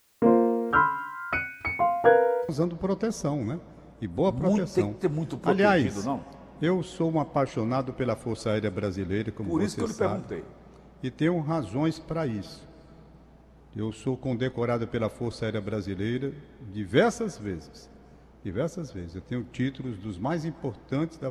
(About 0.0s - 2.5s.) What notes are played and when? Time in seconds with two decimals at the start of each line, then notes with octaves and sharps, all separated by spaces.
0.22 A#3 F4 C5
0.73 B5 C6 E6 F6 G6
1.32 F#6 C#7 D#7
1.65 C#7
1.79 F5 C6
2.04 A#4 B4 F5 F#6 G#6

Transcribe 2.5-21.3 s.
usando proteção, né? E boa Muito- proteção. tem que ter muito protegido, Aliás, não? eu sou um apaixonado pela Força Aérea Brasileira, como Por você isso que eu lhe perguntei. E tenho razões para isso. Eu sou condecorado pela Força Aérea Brasileira diversas vezes. Diversas vezes. Eu tenho títulos dos mais importantes da